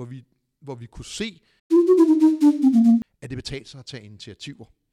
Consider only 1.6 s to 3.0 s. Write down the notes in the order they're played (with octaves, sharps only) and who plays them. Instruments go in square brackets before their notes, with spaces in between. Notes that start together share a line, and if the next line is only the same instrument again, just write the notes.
[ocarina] E4
F4
F#4
E4
D#4
D#4
D4
C4
A#3
A#3